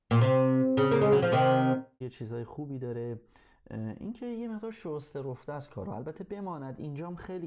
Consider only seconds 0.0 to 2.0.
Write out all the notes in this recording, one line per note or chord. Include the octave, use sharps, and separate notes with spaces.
A#2
C3
C#3
A#3
G#3
F#3
F3
C3 D#3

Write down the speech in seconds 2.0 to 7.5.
یه چیزای خوبی داره. اینکه یه مقدار شسته رفته از کارا. البته بماند اینجام خیلی